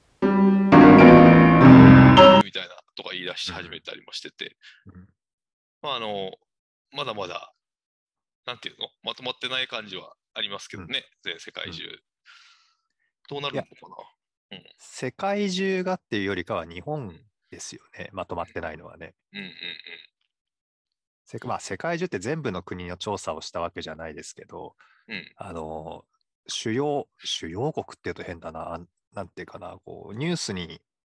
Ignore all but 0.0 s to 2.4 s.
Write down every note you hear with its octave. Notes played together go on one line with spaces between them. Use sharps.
G3
G#1 G2 F4 F#4 A#4
A1 E3 B3 F4 D7
C2 F2 G#2 C3
G3 C#5 A#5 E6 F7 G7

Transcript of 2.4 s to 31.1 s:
みたいなとか言い出し始めたりもしてて、うん。まああの、まだまだ、なんていうの？まとまってない感じはありますけどね、全世界中。どうなるのかな？世界中がっていうよりかは日本ですよね。まとまってないのはね。うんうんうん。せまあ、世界中って全部の国の調査をしたわけじゃないですけど、うん。あの、主要、主要国っていうと変だな、なんていうかな、こう、ニュースに